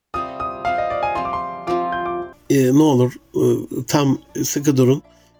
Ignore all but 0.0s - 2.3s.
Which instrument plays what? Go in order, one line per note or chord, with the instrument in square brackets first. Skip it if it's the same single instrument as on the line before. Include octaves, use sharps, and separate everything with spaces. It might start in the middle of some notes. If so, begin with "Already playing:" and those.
[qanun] C3 G3 C4 F4 [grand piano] D#6
[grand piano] D#6
[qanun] C3 G3 C4 F4 [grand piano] F5
[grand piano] D#5
D5
G#5
[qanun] F3 C4 F4 [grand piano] C6
[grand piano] D6
C6
[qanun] F3 C4 F4 [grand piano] D6
[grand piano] G6
D6